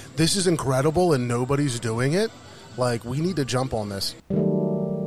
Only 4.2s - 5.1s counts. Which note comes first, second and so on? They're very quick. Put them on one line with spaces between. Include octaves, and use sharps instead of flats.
G3 D#3 A3 F#3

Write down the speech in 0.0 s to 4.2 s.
this is incredible and nobody's doing it. Like we need to jump on this.